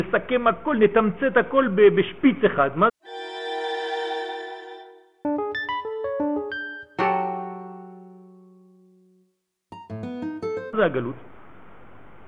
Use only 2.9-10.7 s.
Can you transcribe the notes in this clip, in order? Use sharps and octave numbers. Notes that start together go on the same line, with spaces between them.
E4 F#4 A#4 G5 A6
D4
G#4
A6
B5
A4
C#5
D4
G#4
G6
F#3 F#4 G4 A4
A#5
A2
B3
D#4
A4
C5